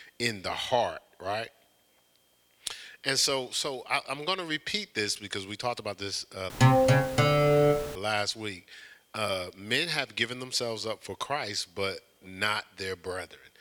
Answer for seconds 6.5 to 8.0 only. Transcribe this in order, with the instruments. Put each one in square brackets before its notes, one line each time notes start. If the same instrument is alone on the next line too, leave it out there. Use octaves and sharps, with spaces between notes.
[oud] C3
C#3
D3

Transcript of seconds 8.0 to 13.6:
last week. Uh, men have given themselves up for Christ, but not their brethren.